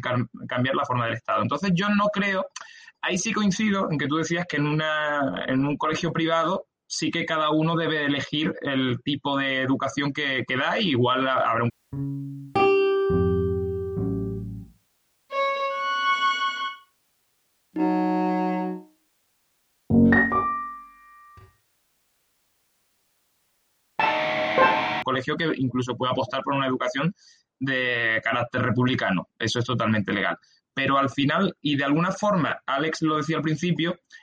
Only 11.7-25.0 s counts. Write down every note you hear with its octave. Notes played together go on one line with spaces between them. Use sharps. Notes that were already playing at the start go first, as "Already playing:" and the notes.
C#3
D4 G4
G#1 F2 C4
A1 F#3 C#4
C#5
C#6 F#6
F#3 D#4
F#1
A#6
D6
D2 D#4 A5
C5 A5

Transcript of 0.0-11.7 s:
cambiar la forma del Estado. Entonces, yo no creo, ahí sí coincido en que tú decías que en, una, en un colegio privado sí que cada uno debe elegir el tipo de educación que, da y igual habrá un